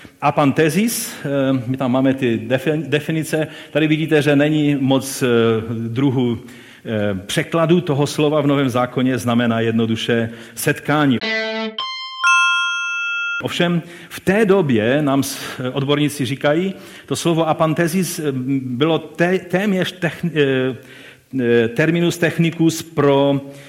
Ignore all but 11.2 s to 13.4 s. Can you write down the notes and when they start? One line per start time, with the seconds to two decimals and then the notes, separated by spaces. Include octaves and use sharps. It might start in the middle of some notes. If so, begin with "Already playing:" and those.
11.23 A3
11.80 C6
12.24 F6 E7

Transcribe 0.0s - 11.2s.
apantezis. Eh, my tam máme ty definice. Tady vidíte, že není moc eh, druhů překladu toho slova v Novém zákoně znamená jednoduše setkání.